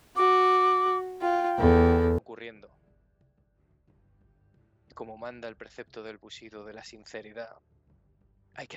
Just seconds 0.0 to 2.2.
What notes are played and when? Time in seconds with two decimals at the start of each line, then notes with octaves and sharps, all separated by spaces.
0.16 F#4 D6
1.21 F4 G5
1.58 E2 A4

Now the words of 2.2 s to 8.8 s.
ocurriendo. Como manda el precepto del Bushido de la sinceridad, hay que